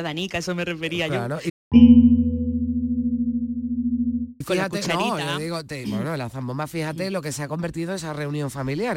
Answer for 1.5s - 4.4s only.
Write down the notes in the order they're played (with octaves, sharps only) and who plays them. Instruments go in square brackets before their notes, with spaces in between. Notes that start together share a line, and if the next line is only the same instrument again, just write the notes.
[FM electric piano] E2 A#3 B3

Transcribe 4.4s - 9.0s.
y con la fíjate, no, cucharita. yo digo, te- bueno, la zambomba, fíjate lo que se ha convertido esa reunión familiar,